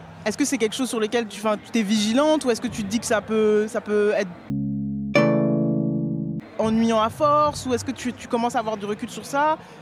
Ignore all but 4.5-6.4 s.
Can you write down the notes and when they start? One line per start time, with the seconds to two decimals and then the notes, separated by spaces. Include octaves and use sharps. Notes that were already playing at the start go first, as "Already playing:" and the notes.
Already playing: C#2 C#3
5.15 C#2 C#3 E3 A3 D5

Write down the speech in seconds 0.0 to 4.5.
est-ce que c'est quelque chose sur lequel tu, tu es vigilante ou est-ce que tu te dis que ça peut, ça peut être